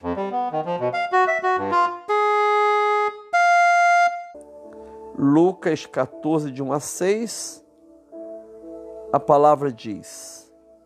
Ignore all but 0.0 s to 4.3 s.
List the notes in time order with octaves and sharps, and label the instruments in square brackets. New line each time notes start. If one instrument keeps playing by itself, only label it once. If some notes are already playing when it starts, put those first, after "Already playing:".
[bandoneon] F2
G3
B3
D#3
F3
B2
F5
F#4
E5
F#4
G2
F4
[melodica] G#4
F5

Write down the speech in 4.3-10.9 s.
Lucas 14, de 1 a 6, a palavra diz: